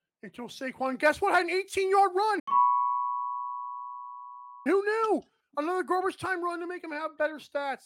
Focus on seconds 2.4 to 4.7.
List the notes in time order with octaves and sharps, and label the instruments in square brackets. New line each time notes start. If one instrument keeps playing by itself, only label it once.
[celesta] B5 C#6